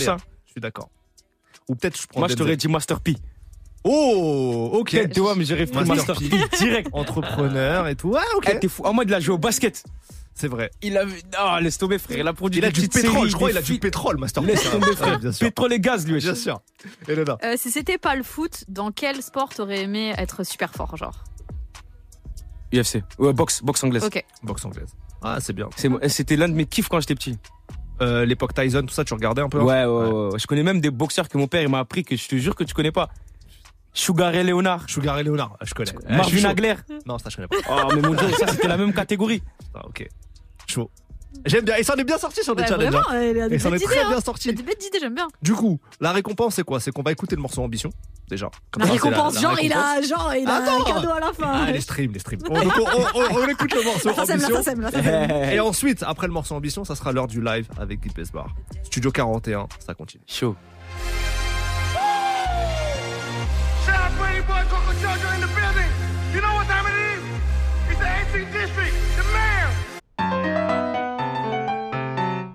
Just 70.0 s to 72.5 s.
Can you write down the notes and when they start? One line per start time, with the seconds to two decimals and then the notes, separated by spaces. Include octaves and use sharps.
70.19 F#2 A5
70.31 C5
70.44 D#4 D#5
70.56 E5
70.69 B3 E5
70.94 B3 F#5
71.19 C3 A5
71.35 A5
71.44 A3
71.52 F#5
71.68 A3 G5
71.92 C3
72.17 F#3 A5